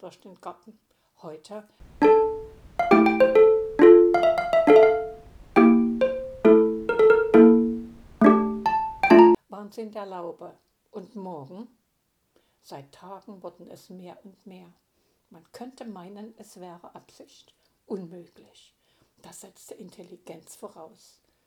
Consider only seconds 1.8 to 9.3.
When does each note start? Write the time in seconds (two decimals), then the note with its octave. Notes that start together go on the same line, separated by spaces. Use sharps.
2.02 D4 A4 A5
2.79 F5
2.91 A3 E4 G4 G5
3.06 G5
3.20 C5
3.35 A4
3.79 D4 F4 A4
4.14 F5
4.23 E5
4.38 F5
4.53 E5
4.67 D4 A4 F5
4.76 E5
4.83 F5
5.56 A#3 E4 G4 G5
6.01 C5
6.45 A3 E4 A4
6.89 A#4
6.99 A4
7.10 A#4
7.34 A#3 E4 A4
8.21 A3 D4 G4
8.66 A5
9.03 G5
9.10 A3 D4 F4 A5
9.19 A#5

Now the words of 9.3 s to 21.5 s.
waren sie in der Laube, und morgen? Seit Tagen wurden es mehr und mehr. Man könnte meinen, es wäre Absicht. Unmöglich. Das setzte Intelligenz voraus.